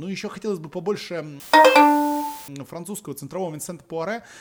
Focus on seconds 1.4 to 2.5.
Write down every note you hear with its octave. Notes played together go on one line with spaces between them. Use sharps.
D#4
C5
D4